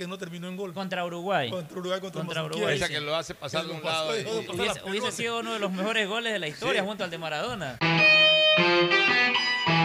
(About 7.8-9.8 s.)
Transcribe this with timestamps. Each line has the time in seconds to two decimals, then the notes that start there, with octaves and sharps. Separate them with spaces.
7.82 E3
7.99 D#5
8.58 F3
8.92 G4
9.09 B3
9.36 B5
9.68 E3